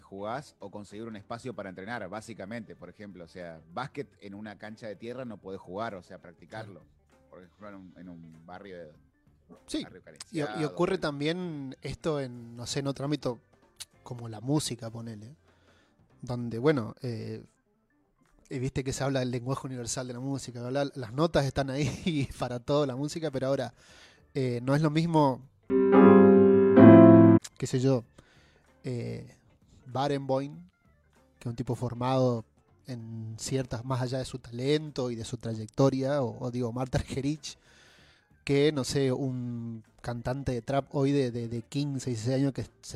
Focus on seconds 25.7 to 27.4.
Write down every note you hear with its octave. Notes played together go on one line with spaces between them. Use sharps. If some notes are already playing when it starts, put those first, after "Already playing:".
Already playing: G3 C4
G3 C4 F4 G#4
A2 F3 A3 C4 E4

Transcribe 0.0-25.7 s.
jugás o conseguir un espacio para entrenar, básicamente, por ejemplo. O sea, básquet en una cancha de tierra no podés jugar, o sea, practicarlo. Por ejemplo, en un, barrio Sí, y, ocurre también esto en, no sé, en otro ámbito como la música, ponele. Donde, bueno, eh, viste que se habla del lenguaje universal de la música, las notas están ahí para toda la música, pero ahora eh, no es lo mismo,